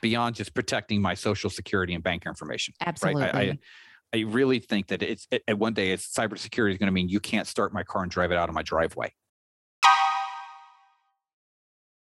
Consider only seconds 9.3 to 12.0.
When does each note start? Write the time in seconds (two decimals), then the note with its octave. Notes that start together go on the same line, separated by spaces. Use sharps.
9.83 G5 A#5 B5 C#6 D#6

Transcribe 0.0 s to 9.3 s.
Beyond just protecting my social security and bank information. Absolutely. Right? I, I, I really think that it's at one day it's cybersecurity is going to mean you can't start my car and drive it out of my driveway.